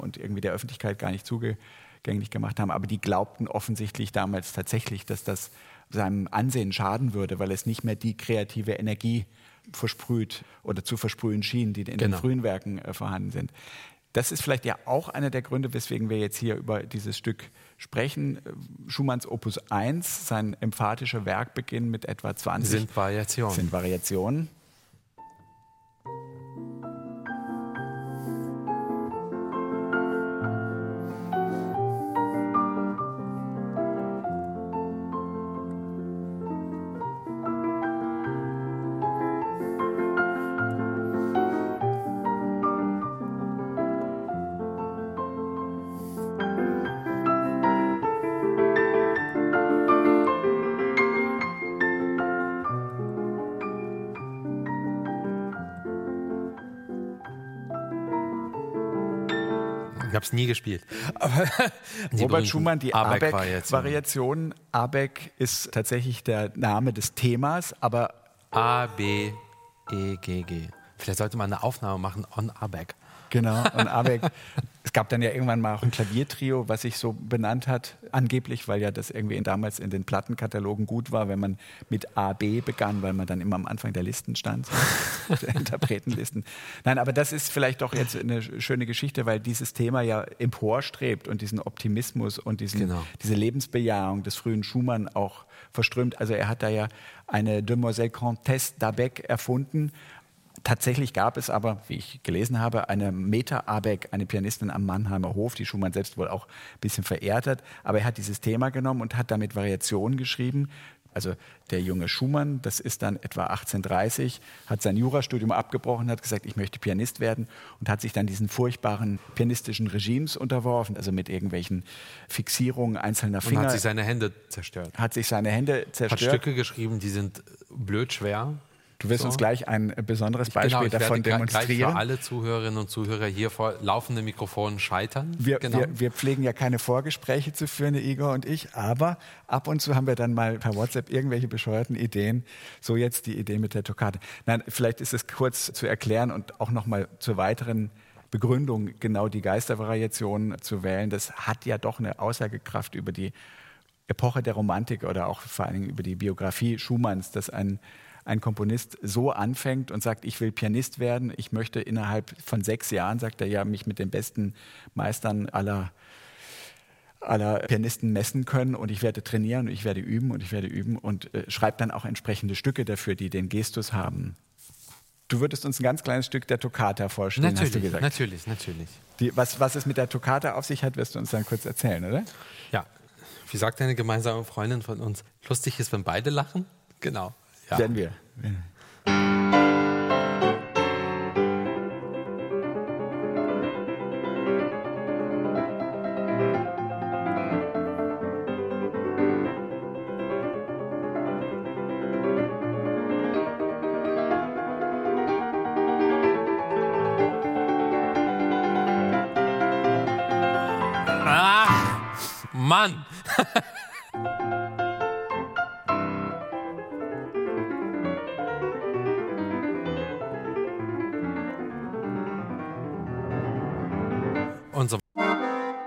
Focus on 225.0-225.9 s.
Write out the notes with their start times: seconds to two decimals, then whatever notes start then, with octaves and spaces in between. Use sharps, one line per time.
225.18 G3 A3 D#4 F5
225.39 B3 C4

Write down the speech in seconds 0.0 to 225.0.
und irgendwie der Öffentlichkeit gar nicht zugänglich gemacht haben. Aber die glaubten offensichtlich damals tatsächlich, dass das seinem Ansehen schaden würde, weil es nicht mehr die kreative Energie versprüht oder zu versprühen schien, die in genau. den frühen Werken äh, vorhanden sind. Das ist vielleicht ja auch einer der Gründe, weswegen wir jetzt hier über dieses Stück sprechen. Schumanns Opus 1, sein emphatischer Werkbeginn mit etwa 20 sind Variationen. Sind Variationen. Es nie gespielt. Aber Robert Schumann, die Abeck-Variation. Abeck ist tatsächlich der Name des Themas, aber A, B, E, G, G. Vielleicht sollte man eine Aufnahme machen on Abeck. Genau, on Abeck. es gab dann ja irgendwann mal auch ein Klaviertrio, was sich so benannt hat, angeblich, weil ja das irgendwie damals in den Plattenkatalogen gut war, wenn man mit A, B begann, weil man dann immer am Anfang der Listen stand, der Interpretenlisten. Nein, aber das ist vielleicht doch jetzt eine schöne Geschichte, weil dieses Thema ja emporstrebt und diesen Optimismus und diesen, genau. diese Lebensbejahung des frühen Schumann auch verströmt. Also er hat da ja eine Demoiselle Comtesse d'Abec erfunden, Tatsächlich gab es aber, wie ich gelesen habe, eine Meta Abeck, eine Pianistin am Mannheimer Hof, die Schumann selbst wohl auch ein bisschen verehrt hat. Aber er hat dieses Thema genommen und hat damit Variationen geschrieben. Also der junge Schumann, das ist dann etwa 1830, hat sein Jurastudium abgebrochen, hat gesagt, ich möchte Pianist werden und hat sich dann diesen furchtbaren pianistischen Regimes unterworfen, also mit irgendwelchen Fixierungen einzelner Finger. Und hat sich seine Hände zerstört. Hat sich seine Hände zerstört. Hat Stücke geschrieben, die sind blöd schwer. Du wirst so. uns gleich ein besonderes Beispiel genau, davon demonstrieren. Gleich für alle Zuhörerinnen und Zuhörer hier vor laufenden Mikrofonen scheitern. Wir, genau. wir, wir, pflegen ja keine Vorgespräche zu führen, Igor und ich, aber ab und zu haben wir dann mal per WhatsApp irgendwelche bescheuerten Ideen. So jetzt die Idee mit der Toccate. Nein, vielleicht ist es kurz zu erklären und auch nochmal zur weiteren Begründung genau die Geistervariation zu wählen. Das hat ja doch eine Aussagekraft über die Epoche der Romantik oder auch vor allen Dingen über die Biografie Schumanns, dass ein ein Komponist so anfängt und sagt, ich will Pianist werden, ich möchte innerhalb von sechs Jahren, sagt er ja, mich mit den besten Meistern aller aller Pianisten messen können und ich werde trainieren und ich werde üben und ich werde üben und äh, schreibt dann auch entsprechende Stücke dafür, die den Gestus haben. Du würdest uns ein ganz kleines Stück der Toccata vorstellen, natürlich, hast du gesagt. Natürlich, natürlich. Die, was, was es mit der Toccata auf sich hat, wirst du uns dann kurz erzählen, oder? Ja, wie sagt eine gemeinsame Freundin von uns, lustig ist, wenn beide lachen. Genau. Ja. Werden wir. Ah, so